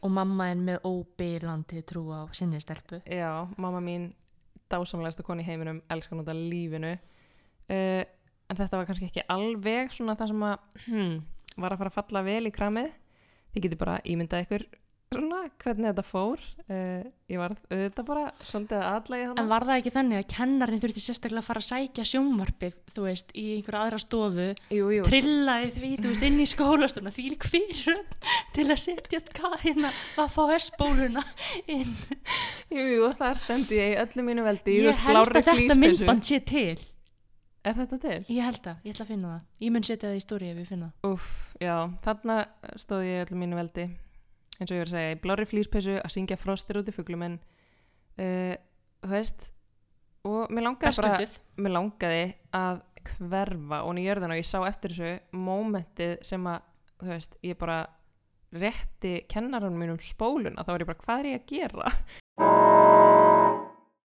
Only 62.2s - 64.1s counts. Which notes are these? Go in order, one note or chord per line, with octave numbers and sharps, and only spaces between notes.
A#2 F#3 G#3 D#4 E4